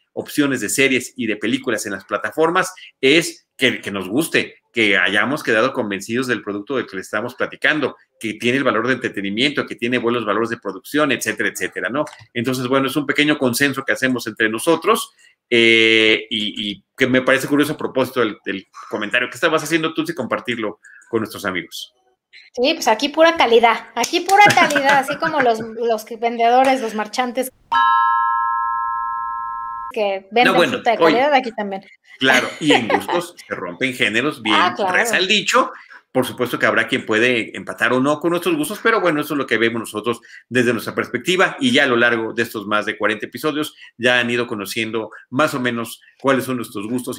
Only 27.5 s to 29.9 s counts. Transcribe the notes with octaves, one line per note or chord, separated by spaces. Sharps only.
A#5 C6 E6 G#6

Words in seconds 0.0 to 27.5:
opciones de series y de películas en las plataformas es que, que nos guste, que hayamos quedado convencidos del producto del que le estamos platicando, que tiene el valor de entretenimiento, que tiene buenos valores de producción, etcétera, etcétera, ¿no? Entonces, bueno, es un pequeño consenso que hacemos entre nosotros eh, y, que me parece curioso a propósito del, comentario que estabas haciendo tú y compartirlo con nuestros amigos. Sí, pues aquí pura calidad, aquí pura calidad, así como los, los vendedores, los marchantes